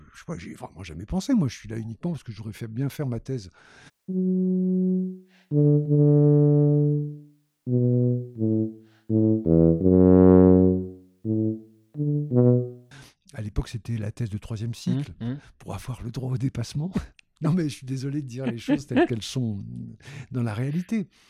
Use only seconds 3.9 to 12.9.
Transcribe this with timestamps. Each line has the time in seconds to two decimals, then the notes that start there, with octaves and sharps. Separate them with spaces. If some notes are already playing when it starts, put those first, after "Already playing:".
4.09 F#3
5.52 D3
5.88 D3
7.67 B2
8.38 A2
9.10 A2
9.45 E2
9.81 F#2
11.24 A2
11.97 D3
12.31 B2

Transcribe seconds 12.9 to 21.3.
À l'époque, c'était la thèse de troisième cycle Mhm. Mhm. pour avoir le droit au dépassement. Non, mais je suis désolé de dire les choses telles qu'elles sont dans la réalité.